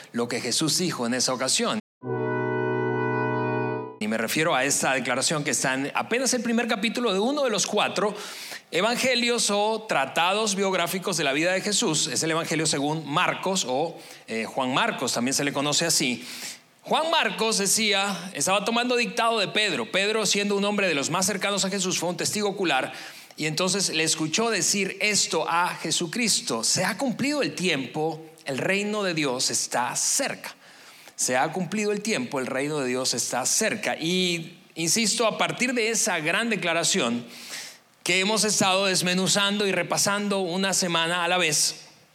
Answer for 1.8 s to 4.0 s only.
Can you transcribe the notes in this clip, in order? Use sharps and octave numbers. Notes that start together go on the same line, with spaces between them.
B2 G#3 D#4 F#4 A4 B4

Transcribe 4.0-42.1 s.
Y me refiero a esta declaración que está en apenas el primer capítulo de uno de los cuatro evangelios o tratados biográficos de la vida de Jesús. Es el evangelio según Marcos o eh, Juan Marcos, también se le conoce así. Juan Marcos decía, estaba tomando dictado de Pedro. Pedro, siendo un hombre de los más cercanos a Jesús, fue un testigo ocular y entonces le escuchó decir esto a Jesucristo. Se ha cumplido el tiempo, el reino de Dios está cerca. Se ha cumplido el tiempo, el reino de Dios está cerca. Y insisto, a partir de esa gran declaración que hemos estado desmenuzando y repasando una semana a la vez,